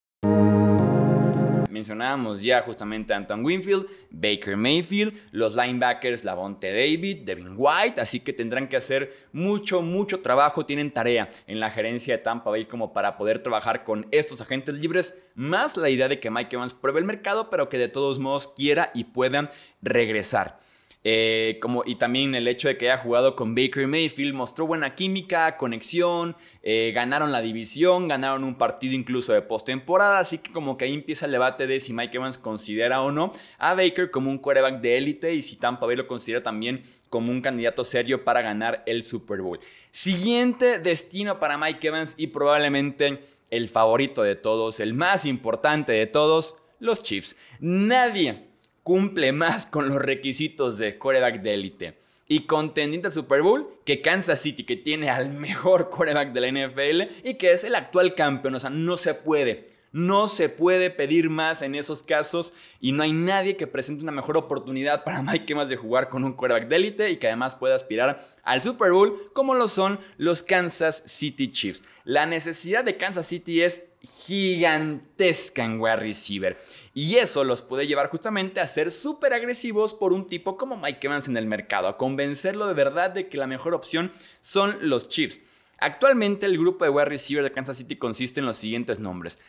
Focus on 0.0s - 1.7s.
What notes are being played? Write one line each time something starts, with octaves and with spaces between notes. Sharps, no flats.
G#2 G#3 D#4 A#4
C3 D#3 G#3 F4
C3 D#3 G#3 F4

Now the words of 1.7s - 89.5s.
Mencionábamos ya justamente a Anton Winfield, Baker Mayfield, los linebackers Lavonte David, Devin White, así que tendrán que hacer mucho, mucho trabajo. Tienen tarea en la gerencia de Tampa Bay como para poder trabajar con estos agentes libres, más la idea de que Mike Evans pruebe el mercado, pero que de todos modos quiera y puedan regresar. Eh, como, y también el hecho de que haya jugado con Baker Mayfield mostró buena química, conexión, eh, ganaron la división, ganaron un partido incluso de postemporada, así que como que ahí empieza el debate de si Mike Evans considera o no a Baker como un quarterback de élite y si Tampa Bay lo considera también como un candidato serio para ganar el Super Bowl. Siguiente destino para Mike Evans y probablemente el favorito de todos, el más importante de todos, los Chiefs. Nadie cumple más con los requisitos de coreback de élite y contendiente al Super Bowl que Kansas City, que tiene al mejor coreback de la NFL y que es el actual campeón. O sea, no se puede. No se puede pedir más en esos casos y no hay nadie que presente una mejor oportunidad para Mike más de jugar con un quarterback de élite y que además pueda aspirar al Super Bowl como lo son los Kansas City Chiefs. La necesidad de Kansas City es gigantesca en wide receiver. Y eso los puede llevar justamente a ser súper agresivos por un tipo como Mike Evans en el mercado, a convencerlo de verdad de que la mejor opción son los Chiefs. Actualmente el grupo de wide receiver de Kansas City consiste en los siguientes nombres.